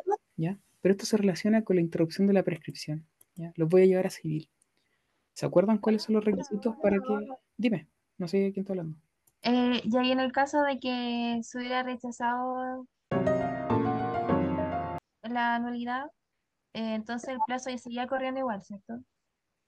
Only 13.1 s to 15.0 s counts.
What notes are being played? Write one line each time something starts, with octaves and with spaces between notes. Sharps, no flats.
C2 C3 F#3 C#5
D#5
F5
A#2 A3 C#4 A5
F#5
F#5
F5
F2 D#3 F#3 C4 C#5
D#5
F5